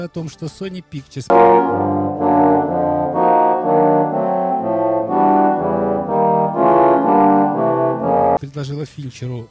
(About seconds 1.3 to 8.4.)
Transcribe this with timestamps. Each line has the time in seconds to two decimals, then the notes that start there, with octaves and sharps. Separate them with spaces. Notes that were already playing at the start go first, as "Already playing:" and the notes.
Already playing: F#3 A#3 C#4 F4 A#4
1.67 G2 D3 F3
2.16 F#2 D3 F#3 A#3 D4
2.65 F2 D3 F3
3.14 F3 A#3 D#4 F#4
3.63 D#3 F#3 A#3 D4
4.11 F#3 A3 C4
4.60 A2 F3 A3
5.08 E3 G3 B3 D4 F#4
5.57 E2 C#3 E3 G3
6.06 D#3 G3 A#3 D#4
6.55 C#3 E3 A3 C#4 F4
7.04 D3 G3 A#3 D4
7.52 C3 E3 A3
8.01 F2 C#3 F3 A#3 C#4